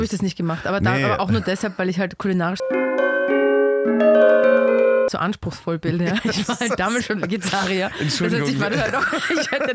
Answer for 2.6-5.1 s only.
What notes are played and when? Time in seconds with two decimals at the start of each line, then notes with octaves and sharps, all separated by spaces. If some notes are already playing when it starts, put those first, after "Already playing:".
Already playing: C5
2.70 C4 D#4 F#4
2.98 C#5
3.28 C#4 G#4
3.85 A#3 D#4 G#4
4.00 D#5
4.15 C#5
4.22 C5
4.29 C#5
4.43 A#3 D#4 G#4 C5
4.57 C5
4.68 A#4
4.79 C5